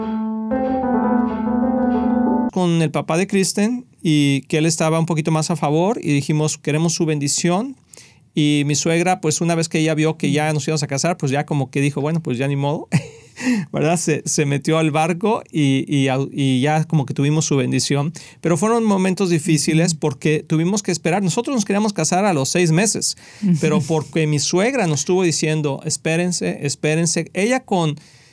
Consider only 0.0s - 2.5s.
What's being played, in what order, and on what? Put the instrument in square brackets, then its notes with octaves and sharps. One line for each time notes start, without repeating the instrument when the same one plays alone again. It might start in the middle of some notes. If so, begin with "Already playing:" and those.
Already playing: [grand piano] A3
C4
C4
B3
A3
B3
A3
B3
C4
B3
A3
C4
B3
D4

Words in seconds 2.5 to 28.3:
con el papá de Kristen y que él estaba un poquito más a favor y dijimos, queremos su bendición. Y mi suegra, pues una vez que ella vio que ya nos íbamos a casar, pues ya como que dijo, bueno, pues ya ni modo. ¿verdad? Se, se, metió al barco y, y, y, ya como que tuvimos su bendición. Pero fueron momentos difíciles porque tuvimos que esperar. Nosotros nos queríamos casar a los seis meses, pero porque mi suegra nos estuvo diciendo, espérense, espérense. Ella con,